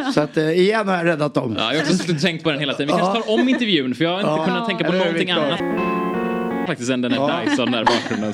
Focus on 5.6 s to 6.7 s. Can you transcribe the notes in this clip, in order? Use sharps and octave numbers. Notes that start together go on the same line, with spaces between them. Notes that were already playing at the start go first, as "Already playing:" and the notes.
Already playing: F3 C#4
A3
F#3 C5
A#3 F#4
C#4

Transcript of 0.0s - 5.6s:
Så att eh, igen har jag räddat dem. Ja, jag har också suttit och tänkt på den hela tiden. Vi kanske tar om intervjun för jag har inte Ja. kunnat tänka på det någonting annat